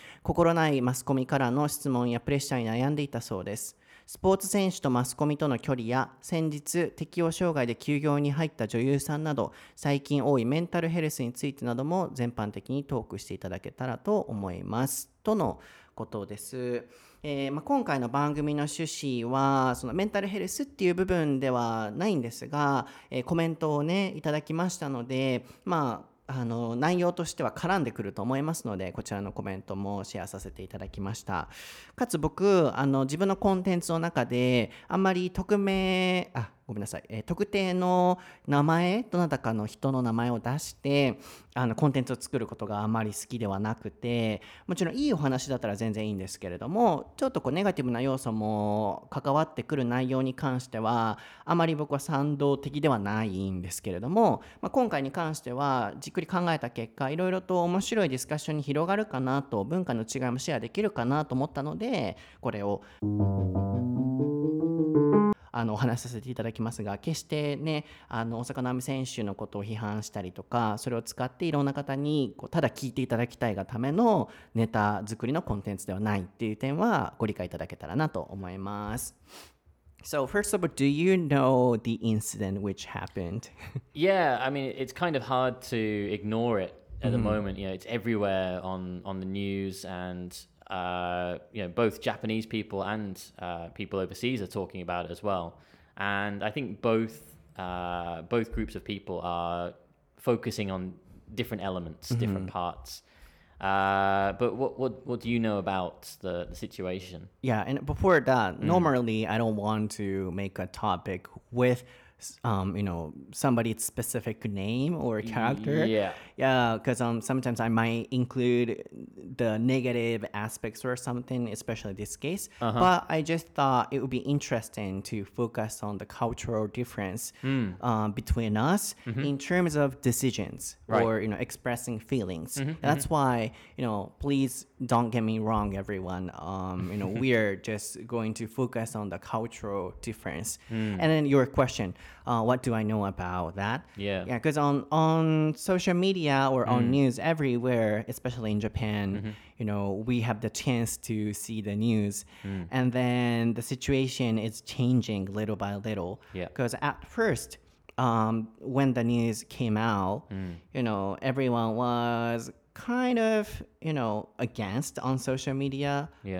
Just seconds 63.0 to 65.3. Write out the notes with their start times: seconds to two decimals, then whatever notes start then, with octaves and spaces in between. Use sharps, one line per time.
63.02 G#2
63.19 G2
63.37 F#2
63.55 G2
63.73 B2
63.96 C3
64.19 D3
64.42 D#3
64.60 E3
64.78 D#3
64.95 D3
65.13 G#3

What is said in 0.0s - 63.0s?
心ないマスコミからの質問やプレッシャーに悩んでいたそうです。スポーツ選手とマスコミとの距離や、先日適応障害で休業に入った女優さんなど、最近多いメンタルヘルスについてなども全般的にトークしていただけたらと思います。とのことです。えーまあ、今回の番組の趣旨は、そのメンタルヘルスっていう部分ではないんですが、えーコメントをね、いただきましたので、まあ、あの内容としては絡んでくると思いますのでこちらのコメントもシェアさせていただきましたかつ僕あの自分のコンテンツの中であんまり匿名あごめんなさい、えー特定の名前どなたかの人の名前を出してあのコンテンツを作ることがあまり好きではなくてもちろんいいお話だったら全然いいんですけれどもちょっとこうネガティブな要素も関わってくる内容に関してはあまり僕は賛同的ではないんですけれども、まあ、今回に関してはじっくり考えた結果いろいろと面白いディスカッションに広がるかなと文化の違いもシェアできるかなと思ったのでこれを